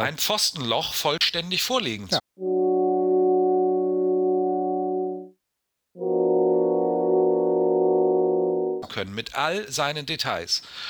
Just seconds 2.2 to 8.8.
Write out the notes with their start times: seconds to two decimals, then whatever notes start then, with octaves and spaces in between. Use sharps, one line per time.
2.39 F#3 D4 F#4
5.97 F3 B3 D4 F#4 A#4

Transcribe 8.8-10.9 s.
zu können mit all seinen Details.